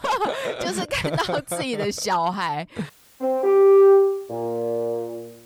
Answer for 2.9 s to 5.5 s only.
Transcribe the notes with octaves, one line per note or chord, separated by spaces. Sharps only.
C4
G4
A#2